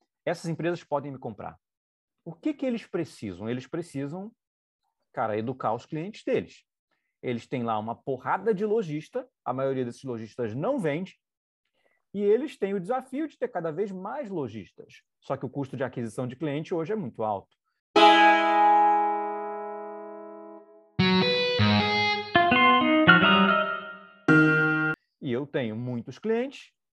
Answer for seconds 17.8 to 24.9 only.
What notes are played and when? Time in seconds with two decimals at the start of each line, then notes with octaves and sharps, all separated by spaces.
17.96 G#3 E4 G#4
20.99 F#3
21.22 B4
21.59 G#2
21.80 G#4
22.36 F4
22.51 B3 C6
22.81 D#4
23.07 F3 F#4 F6
23.21 F#3 G3 E5 A#5 D#6
23.49 D#5 E6 F6
24.28 D#3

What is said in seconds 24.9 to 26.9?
E eu tenho muitos clientes